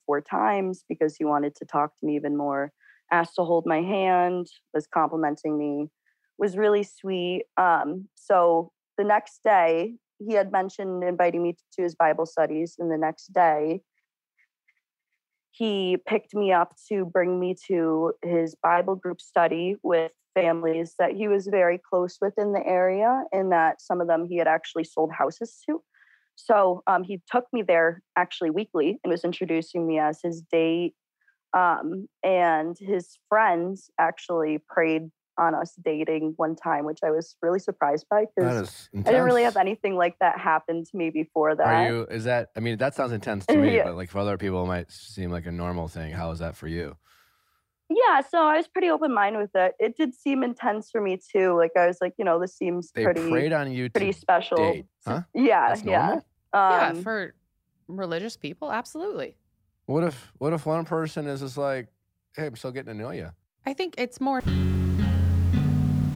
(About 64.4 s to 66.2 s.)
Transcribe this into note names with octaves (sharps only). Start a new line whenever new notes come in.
F2 C#3 F#3
F2 C#3 G#3
F#2 D3 G#3 B3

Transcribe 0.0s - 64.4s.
four times because he wanted to talk to me even more. Asked to hold my hand, was complimenting me, was really sweet. Um, so the next day, he had mentioned inviting me to his Bible studies, and the next day, he picked me up to bring me to his Bible group study with families that he was very close with in the area, and that some of them he had actually sold houses to. So um, he took me there actually weekly and was introducing me as his date. Um, and his friends actually prayed on us dating one time, which I was really surprised by because I didn't really have anything like that happen to me before that. Are you? Is that? I mean, that sounds intense to me, Yeah. but like for other people, it might seem like a normal thing. How is that for you? Yeah, so I was pretty open minded with it. It did seem intense for me too. Like I was like, you know, this seems They pretty prayed on you pretty special. date, huh? Yeah, That's yeah. normal. yeah, Um, for religious people, absolutely. What if? What if one person is just like, "Hey, I'm still getting to know you." I think it's more.